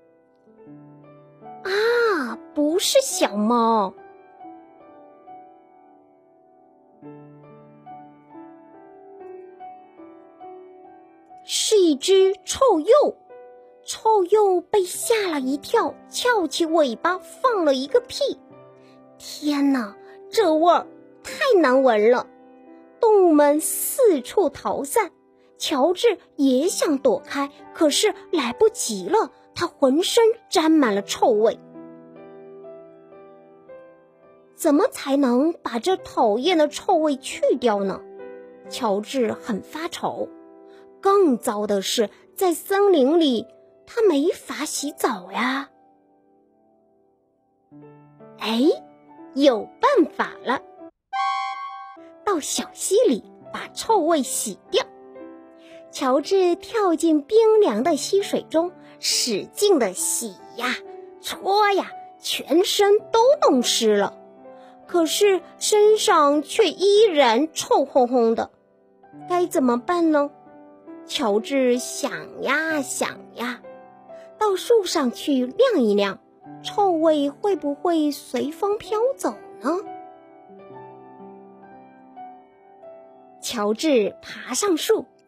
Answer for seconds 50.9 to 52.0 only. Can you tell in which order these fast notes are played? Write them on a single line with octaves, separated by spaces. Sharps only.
G5 C6 C#6